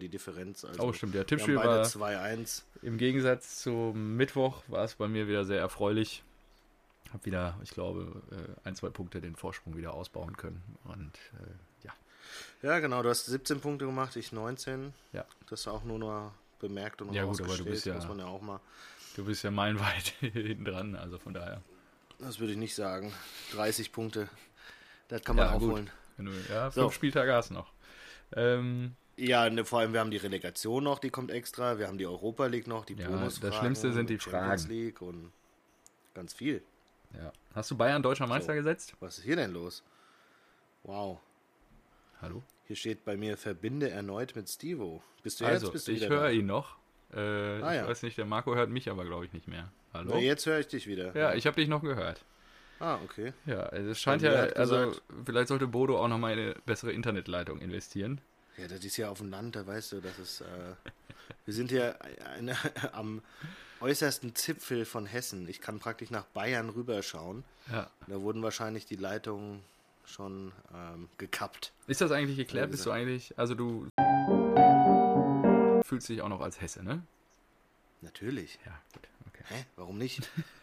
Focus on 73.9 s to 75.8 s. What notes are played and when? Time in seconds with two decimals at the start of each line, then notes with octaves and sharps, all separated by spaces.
73.98 C#3 G5
74.27 G3 A#3
74.56 C#3 F#5
74.86 G3 A#3
75.15 C#3
75.44 G3 A#3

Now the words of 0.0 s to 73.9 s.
die Differenz. Also oh, stimmt, der Tippspiel war 2-1. Im Gegensatz zum Mittwoch war es bei mir wieder sehr erfreulich. Habe wieder, ich glaube, äh, ein, zwei Punkte den Vorsprung wieder ausbauen können. Und äh, ja. Ja, genau, du hast 17 Punkte gemacht, ich 19. Ja. Das auch nur noch bemerkt und ja, gut, aber du bist ja, muss man ja auch mal. Du bist ja meilenweit hinten dran, also von daher. Das würde ich nicht sagen. 30 Punkte. Das kann man ja, aufholen. Gut. Ja, fünf so. Spieltage hast du noch. Ähm, ja, ne, vor allem wir haben die Relegation noch, die kommt extra. Wir haben die Europa League noch, die ja, Das Schlimmste sind die Fragen. League und ganz viel. Ja. Hast du Bayern deutscher Meister so. gesetzt? Was ist hier denn los? Wow. Hallo? Hier steht bei mir, verbinde erneut mit Stevo. Bist du also, jetzt? Bist du ich höre ihn noch. Äh, ah, ja. Ich weiß nicht, der Marco hört mich aber, glaube ich, nicht mehr. Hallo? Na, jetzt höre ich dich wieder. Ja, ich habe dich noch gehört. Ah, okay. Ja, es scheint ja, also vielleicht sollte Bodo auch noch mal eine bessere Internetleitung investieren. Ja, das ist ja auf dem Land, da weißt du, das ist, äh, wir sind ja eine, am äußersten Zipfel von Hessen. Ich kann praktisch nach Bayern rüberschauen. Ja. Da wurden wahrscheinlich die Leitungen schon ähm, gekappt. Ist das eigentlich geklärt? Bist du eigentlich, also du